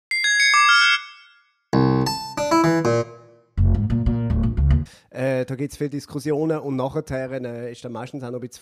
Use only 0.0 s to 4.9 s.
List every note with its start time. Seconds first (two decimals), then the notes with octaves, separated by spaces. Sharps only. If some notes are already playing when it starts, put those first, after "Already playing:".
0.11 C7
0.24 G#6
0.40 C#7
0.54 D6
0.69 F6
0.81 F#6
1.73 C2
2.07 A5
2.38 D4
2.51 E4
2.64 E3
2.85 A#2
3.57 F1
3.75 G#2
3.90 A#2
4.06 A#2
4.30 D1
4.43 A#1
4.57 C#2
4.70 D#2